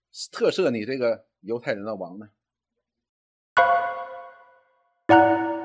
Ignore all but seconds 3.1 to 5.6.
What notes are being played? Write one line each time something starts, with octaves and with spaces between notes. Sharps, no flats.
C5 F5 B5 C#6 F#6
E4 D5 F#5 A#5 F#6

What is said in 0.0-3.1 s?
特赦你这个犹太人的王呢？